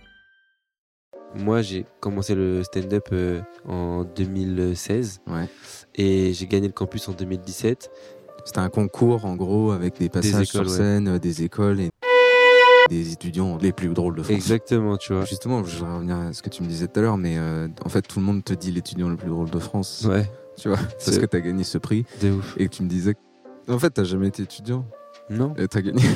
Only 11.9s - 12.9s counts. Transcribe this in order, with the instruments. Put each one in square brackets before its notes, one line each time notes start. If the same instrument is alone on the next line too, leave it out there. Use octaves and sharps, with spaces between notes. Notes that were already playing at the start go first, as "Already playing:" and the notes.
[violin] B4